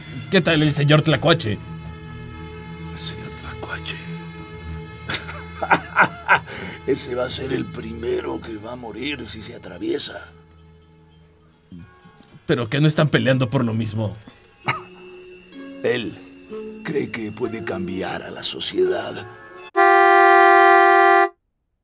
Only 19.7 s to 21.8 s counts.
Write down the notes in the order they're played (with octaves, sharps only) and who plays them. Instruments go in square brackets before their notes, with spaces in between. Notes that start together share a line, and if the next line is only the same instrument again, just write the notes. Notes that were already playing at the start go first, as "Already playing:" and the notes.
[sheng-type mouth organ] F4 G4